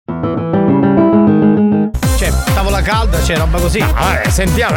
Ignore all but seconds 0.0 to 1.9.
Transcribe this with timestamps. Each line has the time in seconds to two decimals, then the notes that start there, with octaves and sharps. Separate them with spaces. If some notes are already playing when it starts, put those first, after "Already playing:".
0.08 E2
0.23 E3
0.37 E3
0.53 G3
0.68 C#3
0.83 G3
0.97 E4
1.13 G#3
1.27 D#3
1.42 G#3
1.57 G#3
1.72 D#3